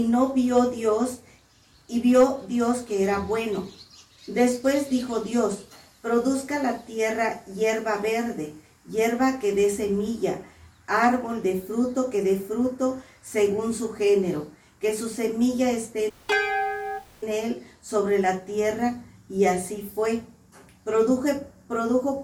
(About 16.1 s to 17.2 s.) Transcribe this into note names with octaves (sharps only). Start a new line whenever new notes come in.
G#4 G5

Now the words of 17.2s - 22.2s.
en él sobre la tierra, y así fue. produjo